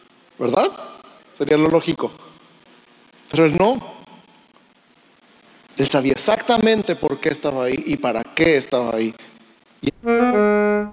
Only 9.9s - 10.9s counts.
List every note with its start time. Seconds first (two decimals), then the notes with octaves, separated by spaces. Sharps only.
10.06 A#3
10.19 B3
10.33 G#3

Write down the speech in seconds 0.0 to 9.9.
¿verdad? Sería lo lógico. Pero él no. Él sabía exactamente por qué estaba ahí y para qué estaba ahí. Y